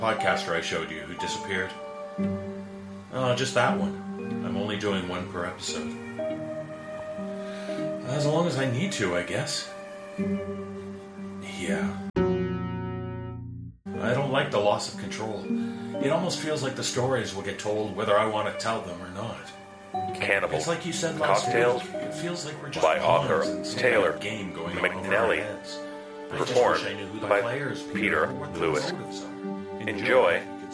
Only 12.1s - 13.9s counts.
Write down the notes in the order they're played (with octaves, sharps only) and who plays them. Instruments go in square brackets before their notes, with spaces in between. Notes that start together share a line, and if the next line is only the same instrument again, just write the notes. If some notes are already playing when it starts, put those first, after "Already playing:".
[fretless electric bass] A#1 F2 A#2 [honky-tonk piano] F#3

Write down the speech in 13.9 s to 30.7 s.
I don't like the loss of control. It almost feels like the stories will get told whether I want to tell them or not. Cannibal It's like you said last Cocktails week. It feels like we're just by author Taylour game going McNelly. Performed by Peter Lewis. Enjoy